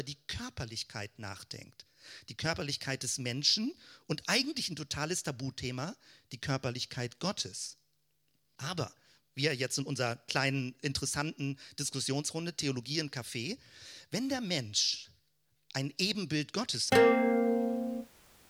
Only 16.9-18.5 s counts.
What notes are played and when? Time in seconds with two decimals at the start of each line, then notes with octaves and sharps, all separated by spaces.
16.92 A#3 C4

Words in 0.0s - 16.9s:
die Körperlichkeit nachdenkt. Die Körperlichkeit des Menschen und eigentlich ein totales Tabuthema, die Körperlichkeit Gottes. Aber wir jetzt in unserer kleinen, interessanten Diskussionsrunde Theologie im Café, wenn der Mensch ein Ebenbild Gottes